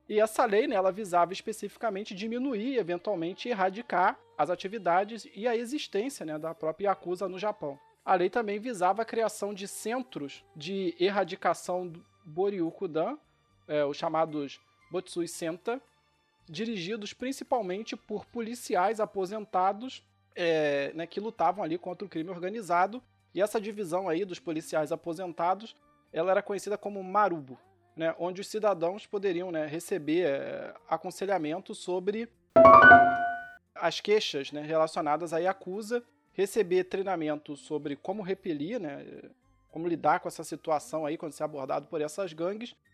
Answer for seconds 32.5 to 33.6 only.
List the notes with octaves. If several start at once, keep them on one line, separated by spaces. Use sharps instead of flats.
E5
C#6
D6
F#6
F5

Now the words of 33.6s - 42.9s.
as queixas né, relacionadas à Yakuza, receber treinamento sobre como repelir, né, como lidar com essa situação aí quando ser abordado por essas gangues,